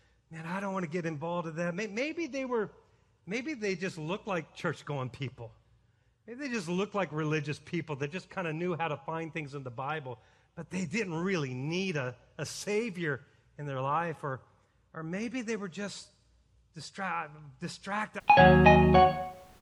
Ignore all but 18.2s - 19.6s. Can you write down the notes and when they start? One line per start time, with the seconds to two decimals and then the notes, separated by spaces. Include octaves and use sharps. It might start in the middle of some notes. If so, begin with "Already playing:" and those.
18.30 G#5
18.37 D#2 D#3 F#3 C#5 F#5
18.66 D#5 G#5
18.94 C#5 F#5